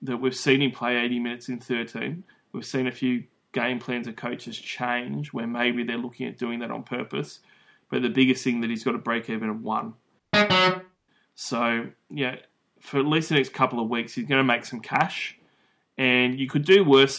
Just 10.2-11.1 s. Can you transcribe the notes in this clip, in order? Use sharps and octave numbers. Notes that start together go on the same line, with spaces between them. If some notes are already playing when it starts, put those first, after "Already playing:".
G#3
F#3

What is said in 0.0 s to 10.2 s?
that we've seen him play 80 minutes in 13. We've seen a few game plans of coaches change where maybe they're looking at doing that on purpose. But the biggest thing that he's got to break even of one.